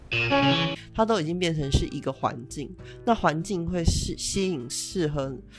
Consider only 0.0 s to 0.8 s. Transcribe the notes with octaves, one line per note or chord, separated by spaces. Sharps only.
A#2
C#3 C#4
C#3
E3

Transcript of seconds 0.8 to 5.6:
它都已经变成是一个环境，那环境会是吸引适合